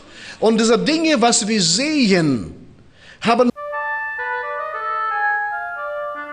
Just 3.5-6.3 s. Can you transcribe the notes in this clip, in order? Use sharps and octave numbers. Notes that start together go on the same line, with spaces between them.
D5
A5
B4
D5
D#5
A4
G#5
F5
D5
D4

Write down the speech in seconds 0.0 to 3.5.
Und diese Dinge, was wir sehen, haben